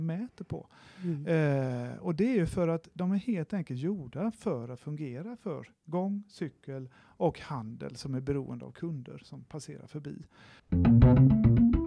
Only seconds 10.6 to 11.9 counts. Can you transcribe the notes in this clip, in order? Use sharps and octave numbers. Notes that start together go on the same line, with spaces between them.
F2
A#2
B2
C3
A3
A#2
A#3
E4